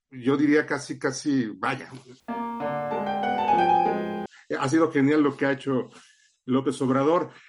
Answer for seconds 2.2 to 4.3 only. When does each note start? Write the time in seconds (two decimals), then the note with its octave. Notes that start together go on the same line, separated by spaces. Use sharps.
2.28 A#3
2.60 D3
2.91 G#3 A5
3.06 G5
3.22 B3 F#5
3.38 A5
3.48 G#5
3.53 F3
3.58 G5
3.69 G#5
3.85 G#3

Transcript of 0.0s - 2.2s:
Yo diría casi, casi, vaya,